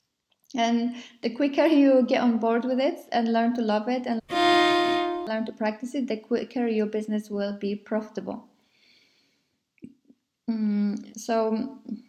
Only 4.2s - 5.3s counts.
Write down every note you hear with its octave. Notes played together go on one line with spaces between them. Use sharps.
D#4 F4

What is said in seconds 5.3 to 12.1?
learn to practice it, the quicker your business will be profitable. Mm, so